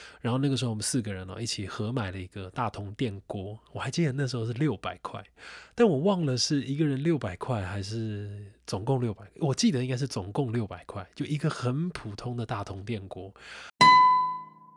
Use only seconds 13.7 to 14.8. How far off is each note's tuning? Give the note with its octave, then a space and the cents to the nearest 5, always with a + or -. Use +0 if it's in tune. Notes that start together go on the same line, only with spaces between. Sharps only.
B5 +30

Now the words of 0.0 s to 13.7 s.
然后那个时候，我们四个人呢一起合买了一个大同电锅，我还记得那时候是六百块，但我忘了是一个人六百块还是总共六百，我记得应该是总共六百块，就一个很普通的大同电锅。